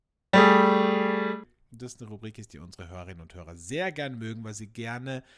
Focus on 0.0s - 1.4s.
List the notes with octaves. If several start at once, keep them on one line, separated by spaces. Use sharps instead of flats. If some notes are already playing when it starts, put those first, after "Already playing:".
G3 A3 G#4